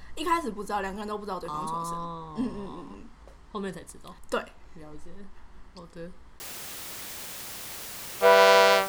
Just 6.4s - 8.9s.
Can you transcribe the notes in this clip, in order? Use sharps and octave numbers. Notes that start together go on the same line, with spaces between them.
G3 B4 E5